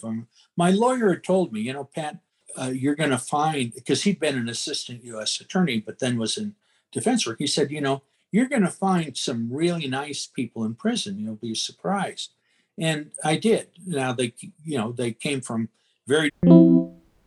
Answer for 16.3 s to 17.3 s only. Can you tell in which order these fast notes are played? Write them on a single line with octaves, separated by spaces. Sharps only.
F3 C4 E4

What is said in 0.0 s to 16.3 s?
them. My lawyer had told me, you know, Pat, uh, you're going to find, because he'd been an assistant U.S. attorney, but then was in defense work. He said, you know, you're going to find some really nice people in prison. You'll be surprised. And I did. Now they, you know, they came from very